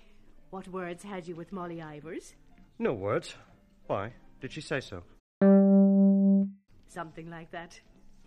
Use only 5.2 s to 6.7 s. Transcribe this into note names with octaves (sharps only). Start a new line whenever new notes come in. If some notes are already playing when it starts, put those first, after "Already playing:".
G3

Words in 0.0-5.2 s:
What words had you with Molly Ivors? No words. Why? Did she say so?